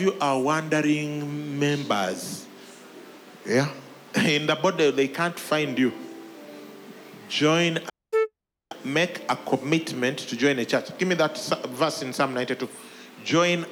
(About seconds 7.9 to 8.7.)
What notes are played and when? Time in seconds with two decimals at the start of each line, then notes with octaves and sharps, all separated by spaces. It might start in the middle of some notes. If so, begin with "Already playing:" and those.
8.13 A4